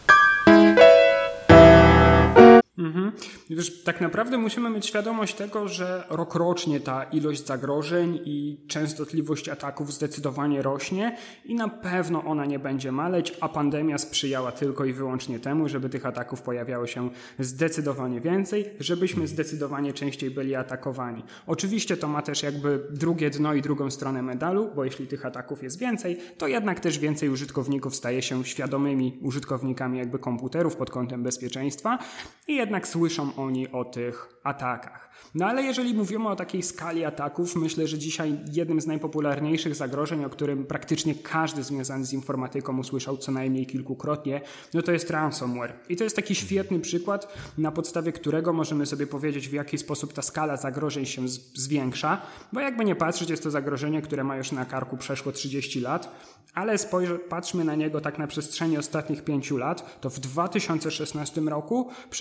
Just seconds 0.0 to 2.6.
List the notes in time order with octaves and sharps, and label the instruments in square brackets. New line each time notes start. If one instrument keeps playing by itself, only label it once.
[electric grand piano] D6 G6 G#6
G#3 E4
B4 C#5 E5
[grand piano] D#1 E5 [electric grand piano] E3
[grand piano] A#3 F#4 A#4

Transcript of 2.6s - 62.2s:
Mhm. Wiesz, tak naprawdę musimy mieć świadomość tego, że rokrocznie ta ilość zagrożeń i częstotliwość ataków zdecydowanie rośnie i na pewno ona nie będzie maleć, a pandemia sprzyjała tylko i wyłącznie temu, żeby tych ataków pojawiało się zdecydowanie więcej, żebyśmy zdecydowanie częściej byli atakowani. Oczywiście to ma też jakby drugie dno i drugą stronę medalu, bo jeśli tych ataków jest więcej, to jednak też więcej użytkowników staje się świadomymi użytkownikami jakby komputerów pod kątem bezpieczeństwa i jednak słyszą oni o tych atakach. No ale jeżeli mówimy o takiej skali ataków, myślę, że dzisiaj jednym z najpopularniejszych zagrożeń, o którym praktycznie każdy związany z informatyką usłyszał co najmniej kilkukrotnie, no to jest ransomware. I to jest taki świetny przykład, na podstawie którego możemy sobie powiedzieć, w jaki sposób ta skala zagrożeń się zwiększa, bo jakby nie patrzeć, jest to zagrożenie, które ma już na karku przeszło 30 lat, ale spojrz, patrzmy na niego tak na przestrzeni ostatnich pięciu lat, to w 2016 roku